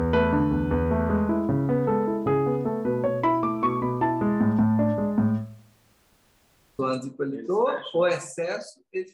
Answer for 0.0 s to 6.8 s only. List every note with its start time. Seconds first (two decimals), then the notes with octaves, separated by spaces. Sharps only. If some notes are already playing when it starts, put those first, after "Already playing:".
Already playing: E2
0.13 A3 B4
0.33 D3
0.51 E2
0.71 E2
0.91 A3
1.09 G#3
1.29 E4
1.49 C#3
1.69 B3
1.87 G#3 A4
2.07 E4
2.26 C#3 G#4
2.46 B3
2.65 A3 A4
2.85 B2 B4
3.04 B2 C#5
3.23 E4 B5
3.43 A3 D6
3.62 B2 C#6
3.81 B2 B5
4.01 E4 A5
4.21 G#3
4.41 A2
4.59 A2
4.79 D4
4.98 G#3
5.18 A2